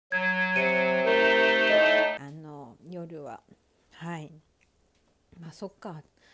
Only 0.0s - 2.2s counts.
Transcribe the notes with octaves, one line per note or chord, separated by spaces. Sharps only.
F#3 G#6
C3 C#7 D#7
A3 D#4 A#4
A2 D#5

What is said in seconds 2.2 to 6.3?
あの夜は。はい。まあそっか。